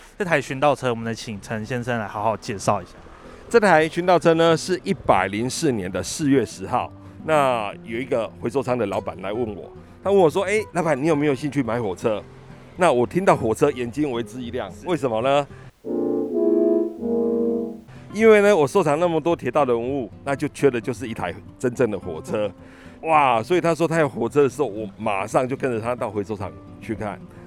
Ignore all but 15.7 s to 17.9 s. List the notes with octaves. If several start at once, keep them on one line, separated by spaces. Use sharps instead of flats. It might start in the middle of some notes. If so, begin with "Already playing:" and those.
A#2 F3 C4 D4 G#4 A4
A3 B3 E4 F4 G#4
E2 G#3 A#3